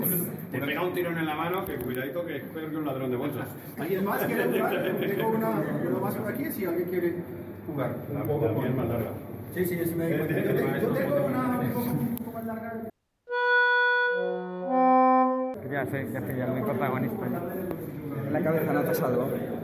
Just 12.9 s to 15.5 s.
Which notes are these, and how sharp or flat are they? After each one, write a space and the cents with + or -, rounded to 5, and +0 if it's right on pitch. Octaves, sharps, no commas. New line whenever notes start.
B4 -15
F#3 -35
C4 -25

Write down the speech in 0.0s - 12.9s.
Te pega un tirón en la mano que cuidadito que es peor que un ladrón de bolsas. ¿Alguien más quiere jugar? Tengo una, una más por aquí si alguien quiere jugar. La, la mía es más larga. Sí, sí, es me Yo te- yo tengo una un poco, un poco más larga.